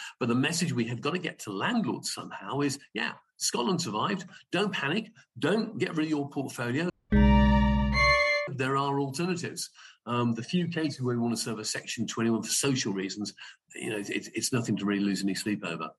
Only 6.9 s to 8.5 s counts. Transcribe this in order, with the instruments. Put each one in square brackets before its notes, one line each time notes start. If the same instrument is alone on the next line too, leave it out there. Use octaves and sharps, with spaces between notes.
[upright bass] B1 C#3 [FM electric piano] G#3 [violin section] D5 A#5
[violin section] D5 C#6 C7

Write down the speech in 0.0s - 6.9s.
But the message we have got to get to landlords somehow is, yeah, Scotland survived. Don't panic. Don't get rid of your portfolio.